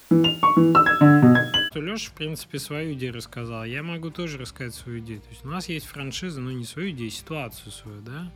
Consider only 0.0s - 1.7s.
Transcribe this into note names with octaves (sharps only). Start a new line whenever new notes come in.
E3
F7
C#6
E3
E6
G#6
D3
B2
G#6
F#7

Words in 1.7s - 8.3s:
что Леша, в принципе, свою идею рассказал. Я могу тоже рассказать свою идею. То есть у нас есть франшиза, ну не свою идею, ситуацию свою, да?